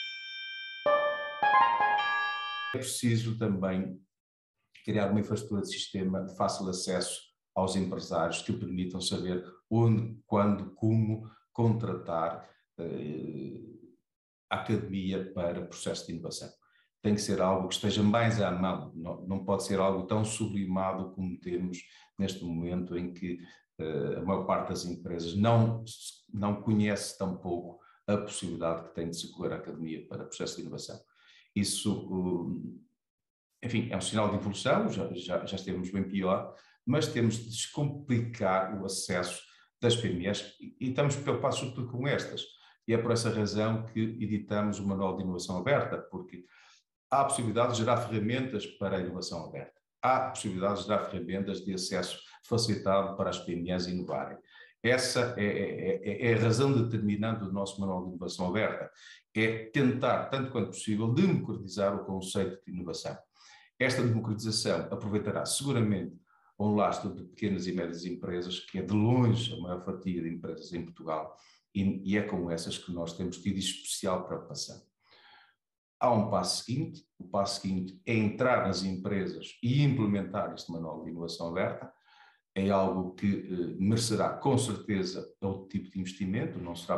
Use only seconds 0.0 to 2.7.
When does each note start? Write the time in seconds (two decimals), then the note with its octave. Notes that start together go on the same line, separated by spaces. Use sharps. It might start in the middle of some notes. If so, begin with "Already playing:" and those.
Already playing: G6 D7 G7
0.86 D5
1.43 G#5
1.53 C6
1.61 A#5
1.80 G#5
1.98 D6 G#6 D7 G7